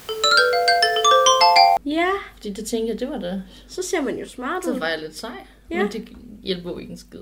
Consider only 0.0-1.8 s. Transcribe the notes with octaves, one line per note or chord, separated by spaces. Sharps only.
A4
D5 E6
F6
B4 G6
F5
F5 G6
A4 A6
A4
D6
C5
C5 C6
F5 A5
F5 G5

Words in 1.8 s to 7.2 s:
Ja, Fordi det tænkte jeg, det var da... så ser man jo smart Så ud. var jeg lidt sej. Ja. Men det hjælper jo ikke en skid.